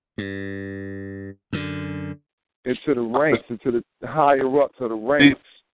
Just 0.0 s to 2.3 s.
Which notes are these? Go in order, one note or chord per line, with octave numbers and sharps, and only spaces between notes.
G2
F#2 D3